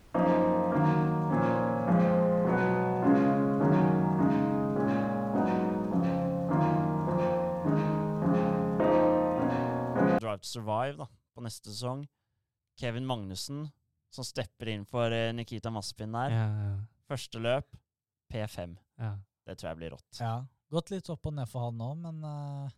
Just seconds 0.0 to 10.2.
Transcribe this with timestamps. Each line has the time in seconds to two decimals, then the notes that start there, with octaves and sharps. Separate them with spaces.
0.14 F#2 F3 A#3 D#4
0.72 D#3 F#3 A#3
1.30 A#2 F3 A#3 C#4
1.88 F2 F3 G#3
2.45 B2 F#3 B3
3.02 C#3 G#3 C#4 F4
3.60 F#2 D#3 F#3 A#3 C#4
4.18 C#3 G#3 D#4
4.76 A#2 G#3 C#4
5.34 G#2 F#3 B3 D#4
5.91 F2 C#3 F3
6.49 F#2 D#3 A#3 F4
7.07 F2 F3 A#3
7.65 D#3 G#3 D#4
8.22 F2 C#3 G#3
8.80 F2 F3 A#3 D#4
9.37 B2 A#3 C#4
9.95 C#3 F3 G#3 B3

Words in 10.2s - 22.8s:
Drive to Survive da, på neste sesong Kevin Magnussen som stepper inn for eh, Nikita Maspin der. Ja, ja, Første løp P5. ja. Det tror jeg blir rått. Ja, Gått litt opp og ned for han nå, men uh...